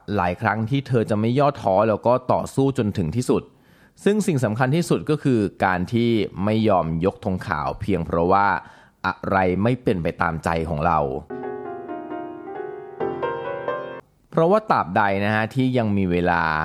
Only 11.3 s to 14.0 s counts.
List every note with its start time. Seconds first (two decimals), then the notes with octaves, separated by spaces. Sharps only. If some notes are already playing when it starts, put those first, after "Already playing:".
Already playing: F#1 E2 C3 F#4 G#4
11.43 F#4 G#4
11.65 F4 G4
11.88 D#4 F4
12.10 D#4 F4
12.47 G4
12.55 F#4 G#4
13.00 F1 F2 D3 F3 G4 A4
13.22 A#4 C5
13.44 B4 C#5
13.68 C5 D5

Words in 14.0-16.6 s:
เพราะว่าตราบใดนะฮะที่ยังมีเวลา